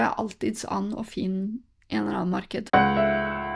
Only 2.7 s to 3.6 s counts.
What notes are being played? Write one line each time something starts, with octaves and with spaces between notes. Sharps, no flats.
C#2 F#5
E5